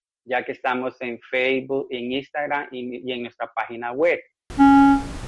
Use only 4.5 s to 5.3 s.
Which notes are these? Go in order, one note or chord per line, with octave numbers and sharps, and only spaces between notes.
C#4